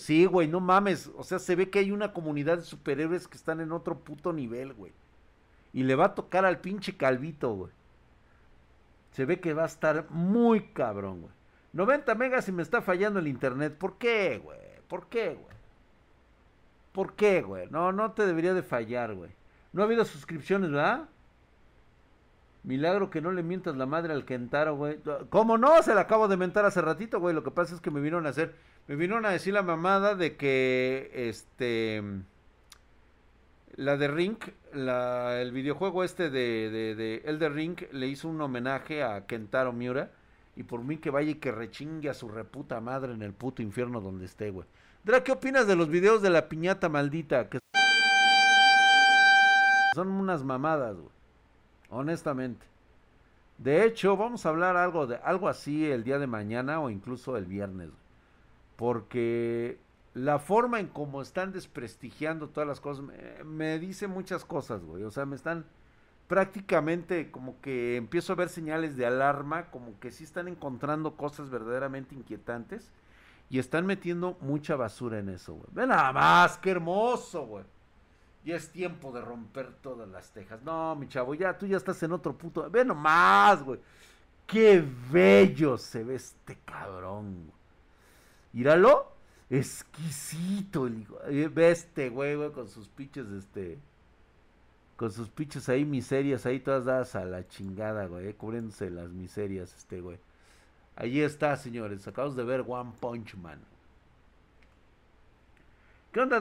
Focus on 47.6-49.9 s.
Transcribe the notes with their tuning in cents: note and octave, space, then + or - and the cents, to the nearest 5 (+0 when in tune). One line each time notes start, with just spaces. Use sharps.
G5 +0